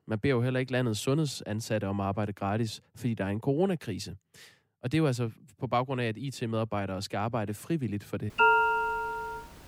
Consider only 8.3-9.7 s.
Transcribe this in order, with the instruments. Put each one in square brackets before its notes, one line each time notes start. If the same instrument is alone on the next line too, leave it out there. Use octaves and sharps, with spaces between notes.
[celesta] A4 A#5 F6 E7 F7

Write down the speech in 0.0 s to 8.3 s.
Man beder jo heller ikke landets sundhedsansatte om at arbejde gratis, fordi der er en coronakrise. Og det er jo altså på baggrund af, at IT-medarbejdere skal arbejde frivilligt for det